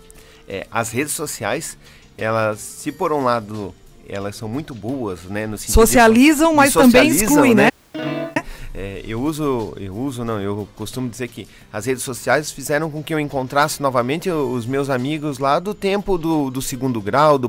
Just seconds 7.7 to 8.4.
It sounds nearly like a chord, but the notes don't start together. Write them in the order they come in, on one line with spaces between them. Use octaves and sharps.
D#4 B3 D3 E4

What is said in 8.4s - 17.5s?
né? É, eu uso, eu uso, não, eu costumo dizer que as redes sociais fizeram com que eu encontrasse novamente os meus amigos lá do tempo do, do segundo grau, do